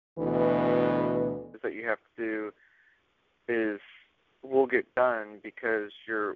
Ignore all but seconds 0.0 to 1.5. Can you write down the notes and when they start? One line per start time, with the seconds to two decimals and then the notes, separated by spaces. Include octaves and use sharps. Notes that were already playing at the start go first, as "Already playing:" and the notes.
0.19 D2 B2 E3 B4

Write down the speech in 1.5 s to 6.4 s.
is that you have to do, is will get done because you're